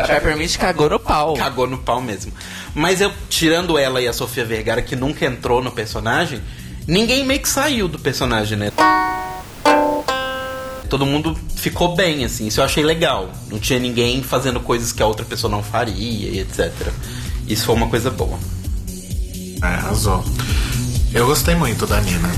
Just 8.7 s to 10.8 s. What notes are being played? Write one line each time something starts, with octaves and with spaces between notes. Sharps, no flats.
D#4 F#4
B2 C4 D4
C4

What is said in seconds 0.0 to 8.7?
A Peppermint cagou no pau. Cagou no pau mesmo. Mas eu, tirando ela e a Sofia Vergara, que nunca entrou no personagem, ninguém meio que saiu do personagem, né?